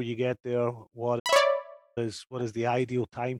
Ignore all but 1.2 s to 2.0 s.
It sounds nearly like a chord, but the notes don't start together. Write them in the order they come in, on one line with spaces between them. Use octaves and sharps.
B5 E5 C#5 D5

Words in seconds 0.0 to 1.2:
you get there. What